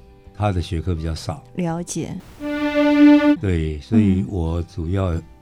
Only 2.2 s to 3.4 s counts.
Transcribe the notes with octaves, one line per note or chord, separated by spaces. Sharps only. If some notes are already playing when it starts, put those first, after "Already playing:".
D4